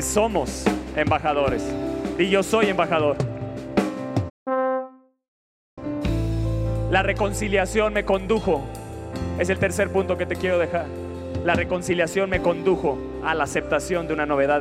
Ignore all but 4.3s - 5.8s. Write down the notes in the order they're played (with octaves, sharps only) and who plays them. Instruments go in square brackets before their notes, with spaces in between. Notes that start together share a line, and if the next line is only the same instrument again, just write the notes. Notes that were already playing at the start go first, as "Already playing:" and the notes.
[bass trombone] C4